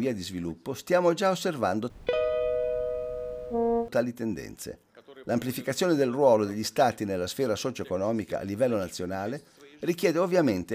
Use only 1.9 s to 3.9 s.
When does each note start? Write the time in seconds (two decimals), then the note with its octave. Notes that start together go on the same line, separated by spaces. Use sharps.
2.09 B4 D#5
3.52 A#3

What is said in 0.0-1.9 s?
via di sviluppo stiamo già osservando